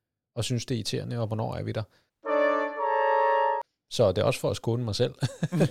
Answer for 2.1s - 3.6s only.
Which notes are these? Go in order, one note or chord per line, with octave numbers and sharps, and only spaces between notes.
D4 D#4 A4 C#5 D5
G#4 A4 C#5 D5 A5 A#5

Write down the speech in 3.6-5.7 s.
Så det er også for at skåne mig selv.